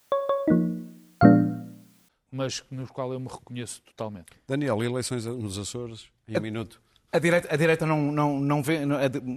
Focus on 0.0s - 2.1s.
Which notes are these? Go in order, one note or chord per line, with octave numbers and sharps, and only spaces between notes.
C#5
C#5
F3 A#3 D#4
A#2 F3 G#3 B3 D4 F5